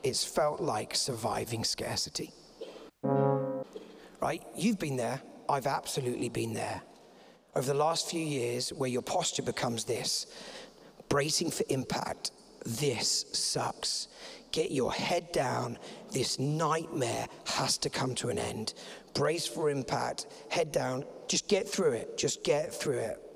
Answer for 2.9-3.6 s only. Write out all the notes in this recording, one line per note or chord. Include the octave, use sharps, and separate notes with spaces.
C#3 G#3 C4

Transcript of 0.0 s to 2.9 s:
It's felt like surviving scarcity.